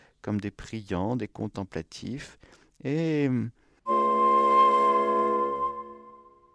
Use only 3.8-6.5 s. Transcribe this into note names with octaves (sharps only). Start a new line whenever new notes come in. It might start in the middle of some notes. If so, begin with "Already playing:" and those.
C#2 A3 F4 C#5 C6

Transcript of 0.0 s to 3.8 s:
comme des priants, des contemplatifs, et